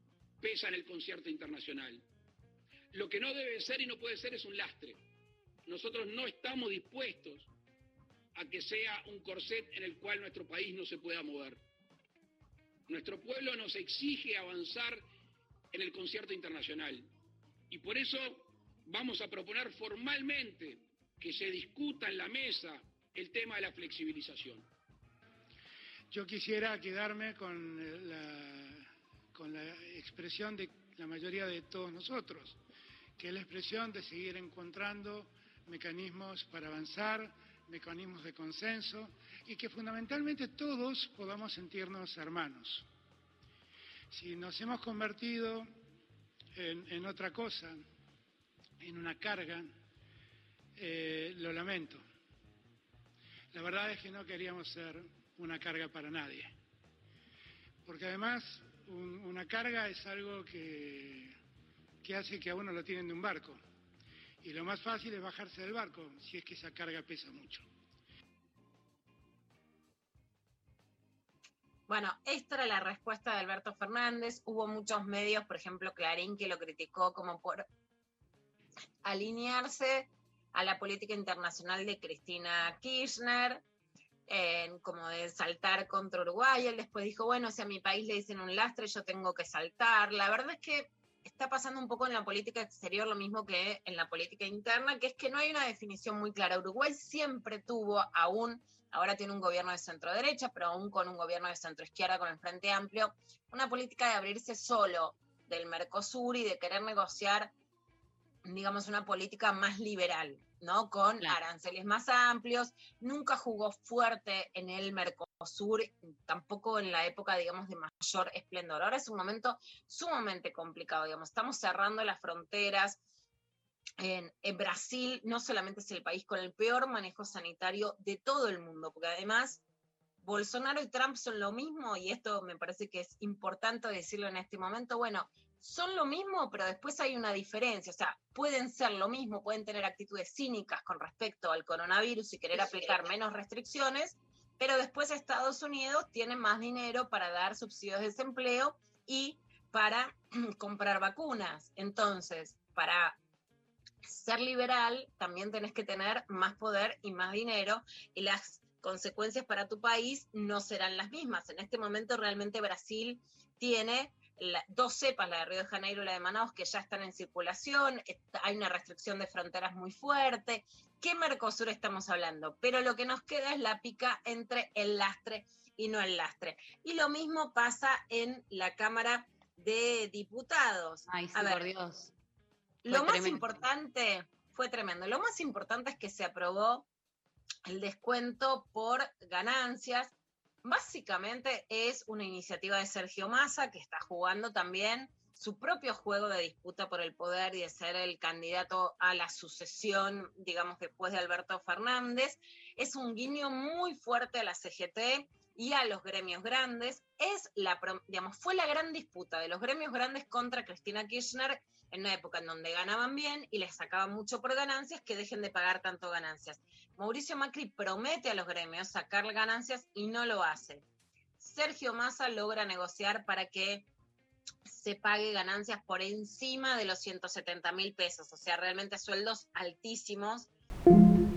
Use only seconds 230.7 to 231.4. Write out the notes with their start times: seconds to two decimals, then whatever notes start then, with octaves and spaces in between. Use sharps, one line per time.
230.87 F4
230.90 F3
230.94 G#3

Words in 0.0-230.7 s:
pesa en el concierto internacional. Lo que no debe ser y no puede ser es un lastre. Nosotros no estamos dispuestos a que sea un corset en el cual nuestro país no se pueda mover. Nuestro pueblo nos exige avanzar en el concierto internacional. Y por eso vamos a proponer formalmente que se discuta en la mesa el tema de la flexibilización. Yo quisiera quedarme con la, con la expresión de la mayoría de todos nosotros, que es la expresión de seguir encontrando mecanismos para avanzar, mecanismos de consenso y que fundamentalmente todos podamos sentirnos hermanos. Si nos hemos convertido en, otra cosa, en una carga, eh, lo lamento. La verdad es que no queríamos ser una carga para nadie. Porque además un- una carga es algo que, que hace que a uno lo tienen de un barco. Y lo más fácil es bajarse del barco, si es que esa carga pesa mucho. Bueno, esta era la respuesta de Alberto Fernández. Hubo muchos medios, por ejemplo, Clarín, que lo criticó como por alinearse a la política internacional de Cristina Kirchner, en como de saltar contra Uruguay. Él después dijo, bueno, si a mi país le dicen un lastre, yo tengo que saltar. La verdad es que está pasando un poco en la política exterior lo mismo que en la política interna, que es que no hay una definición muy clara. Uruguay siempre tuvo aún, ahora tiene un gobierno de centro derecha, pero aún con un gobierno de centro izquierda con el Frente Amplio, una política de abrirse solo del Mercosur y de querer negociar digamos, una política más liberal, ¿no? Con Claro. aranceles más amplios, nunca jugó fuerte en el Mercosur, tampoco en la época, digamos, de mayor esplendor. Ahora es un momento sumamente complicado, digamos, estamos cerrando las fronteras. En, en Brasil no solamente es el país con el peor manejo sanitario de todo el mundo, porque además Bolsonaro y Trump son lo mismo, y esto me parece que es importante decirlo en este momento, bueno, son lo mismo, pero después hay una diferencia, o sea, pueden ser lo mismo, pueden tener actitudes cínicas con respecto al coronavirus y querer aplicar menos restricciones, pero después Estados Unidos tiene más dinero para dar subsidios de desempleo y para comprar vacunas. Entonces, para ser liberal también tenés que tener más poder y más dinero y las consecuencias para tu país no serán las mismas. En este momento realmente Brasil tiene la- dos cepas, la de Río de Janeiro y la de Manaus, que ya están en circulación, hay una restricción de fronteras muy fuerte. ¿Qué Mercosur estamos hablando? Pero lo que nos queda es la pica entre el lastre y no el lastre. Y lo mismo pasa en la Cámara de Diputados. Ay, sí, A ver, por Dios. lo más importante fue tremendo. Lo más importante es que se aprobó el descuento por ganancias. Básicamente es una iniciativa de Sergio Massa que está jugando también su propio juego de disputa por el poder y de ser el candidato a la sucesión, digamos, después de Alberto Fernández. Es un guiño muy fuerte a la CGT y a los gremios grandes. Es la, digamos, fue la gran disputa de los gremios grandes contra Cristina Kirchner en una época en donde ganaban bien y les sacaban mucho por ganancias, que dejen de pagar tanto ganancias. Mauricio Macri promete a los gremios sacarle ganancias y no lo hace. Sergio Massa logra negociar para que se pague ganancias por encima de los 170 mil pesos, o sea, realmente sueldos altísimos